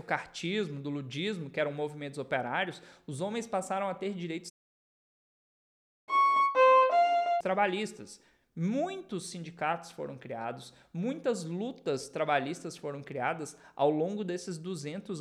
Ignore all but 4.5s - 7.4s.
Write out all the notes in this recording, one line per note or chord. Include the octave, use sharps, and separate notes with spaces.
C#6
C5
F5